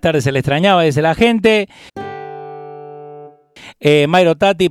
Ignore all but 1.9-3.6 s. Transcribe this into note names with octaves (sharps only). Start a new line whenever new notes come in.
D3 G4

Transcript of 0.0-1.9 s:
tardes, se le extrañaba, dice la gente.